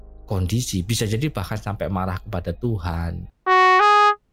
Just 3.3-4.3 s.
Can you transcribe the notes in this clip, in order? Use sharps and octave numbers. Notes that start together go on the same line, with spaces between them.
F#4
G#4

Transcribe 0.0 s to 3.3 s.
kondisi. Bisa jadi bahkan sampai marah kepada Tuhan.